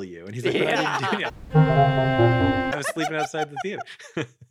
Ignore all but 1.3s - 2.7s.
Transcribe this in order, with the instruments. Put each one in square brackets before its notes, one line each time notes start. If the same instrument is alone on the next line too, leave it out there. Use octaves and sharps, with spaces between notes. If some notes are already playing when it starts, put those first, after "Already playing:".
[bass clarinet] D#3 [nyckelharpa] C4
[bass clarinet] C3
C#3
C3
A#2
F#2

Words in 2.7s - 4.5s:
I was sleeping outside the theater.